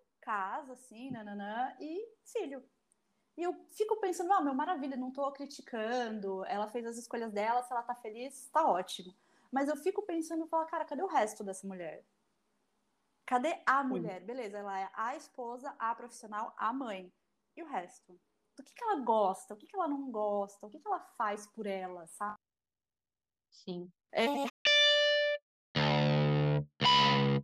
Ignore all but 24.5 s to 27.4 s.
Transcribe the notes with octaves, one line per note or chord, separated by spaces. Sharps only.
D5
D2
C#2 B5